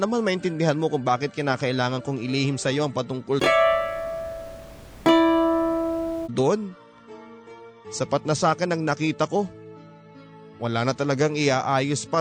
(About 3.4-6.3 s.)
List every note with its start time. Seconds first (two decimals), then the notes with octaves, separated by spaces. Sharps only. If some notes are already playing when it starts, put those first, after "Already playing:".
3.41 C#5 D5 E5
5.06 E4 D5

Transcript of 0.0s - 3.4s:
naman maintindihan mo kung bakit kinakailangan kong ilihim sa iyo ang patungkol